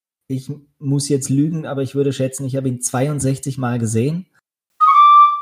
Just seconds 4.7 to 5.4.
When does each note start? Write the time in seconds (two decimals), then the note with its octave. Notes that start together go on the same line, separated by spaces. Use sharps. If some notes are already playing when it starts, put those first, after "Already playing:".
4.81 D#6
4.87 C#6
4.93 D6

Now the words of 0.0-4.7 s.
Ich muss jetzt lügen, aber ich würde schätzen, ich habe ihn 62 Mal gesehen.